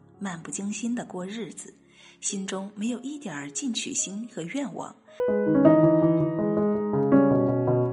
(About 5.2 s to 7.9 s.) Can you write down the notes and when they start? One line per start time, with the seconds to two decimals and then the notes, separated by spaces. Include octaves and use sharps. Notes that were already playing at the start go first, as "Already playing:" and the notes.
Already playing: B4
5.28 G#3
5.46 D#3
5.55 C#4
5.65 E3 D#4
5.83 E3
6.02 E3
6.20 E3
6.38 G#3
6.57 G#3
6.75 G#3
6.93 C#3
7.12 G3 C#4
7.31 B2
7.48 B2
7.67 B2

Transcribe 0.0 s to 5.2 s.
漫不经心的过日子，心中没有一点进取心和愿望，